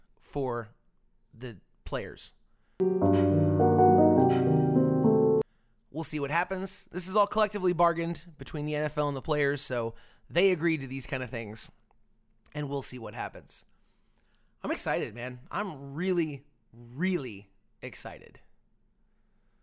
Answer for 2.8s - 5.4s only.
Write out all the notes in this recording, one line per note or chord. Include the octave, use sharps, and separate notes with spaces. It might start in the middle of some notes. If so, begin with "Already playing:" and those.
Already playing: F#3 G4
G2
D#3
A#3 F#4 F#5
F#4 F#5
F#3
D#4 D#5
C3 G4 G5
D#3
C4
A3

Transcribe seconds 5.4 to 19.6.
We'll see what happens. This is all collectively bargained between the NFL and the players, so they agreed to these kind of things, and we'll see what happens. I'm excited, man. I'm really, really excited.